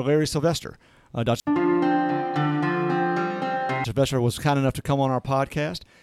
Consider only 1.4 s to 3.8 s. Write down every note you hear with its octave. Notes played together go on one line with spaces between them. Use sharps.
D4
F3 F4
C4
D3
D3
F3
C4
G3
C4
C3